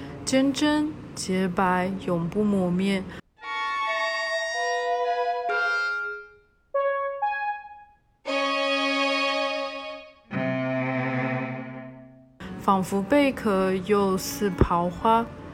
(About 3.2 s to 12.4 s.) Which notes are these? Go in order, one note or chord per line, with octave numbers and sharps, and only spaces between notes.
A#4 A5 C#6
E5 A#5
B4 F5
G#5
G#4 C5 F6
C#5
G#5
C#4 C#5 D#5
C3 A#3